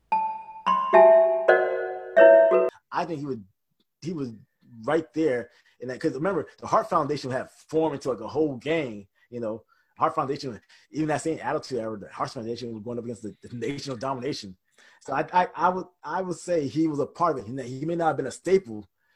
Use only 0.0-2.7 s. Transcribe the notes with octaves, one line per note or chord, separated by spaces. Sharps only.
A5
B5 C6
F#4 G4 E5 G#5 A5
F#4 A#4 C5 D5 D#5 F#5
E4 B4 C#5 E5
F#4 A4 B4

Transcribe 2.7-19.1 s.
I think he would he was right there. And that because remember, the Hart Foundation had formed into like a whole gang. You know, Hart Foundation, even that same attitude era, the Hart Foundation was going up against the, the Nation of Domination. So I, I, I would, I would say he was a part of it. He, he may not have been a staple,